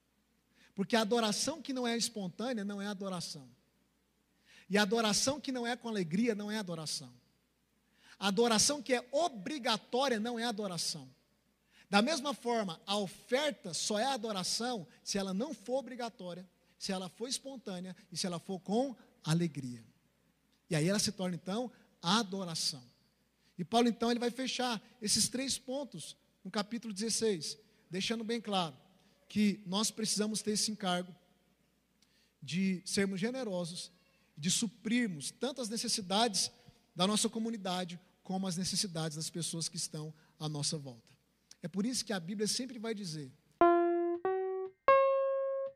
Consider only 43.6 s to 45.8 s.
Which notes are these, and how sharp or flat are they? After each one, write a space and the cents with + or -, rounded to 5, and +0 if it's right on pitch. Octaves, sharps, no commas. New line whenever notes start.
F4 -25
F#4 +40
C#5 -40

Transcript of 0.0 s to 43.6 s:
Porque a adoração que não é espontânea não é adoração. E adoração que não é com alegria não é adoração. Adoração que é obrigatória não é adoração. Da mesma forma, a oferta só é adoração se ela não for obrigatória, se ela for espontânea e se ela for com alegria. E aí ela se torna então adoração. E Paulo então ele vai fechar esses três pontos no capítulo 16, deixando bem claro que nós precisamos ter esse encargo de sermos generosos de suprirmos tanto as necessidades da nossa comunidade, como as necessidades das pessoas que estão à nossa volta. É por isso que a Bíblia sempre vai dizer